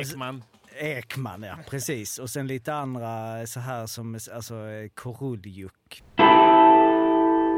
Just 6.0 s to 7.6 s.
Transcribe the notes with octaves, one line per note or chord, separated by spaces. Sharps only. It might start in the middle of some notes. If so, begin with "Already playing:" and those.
E4 G4 A4 B4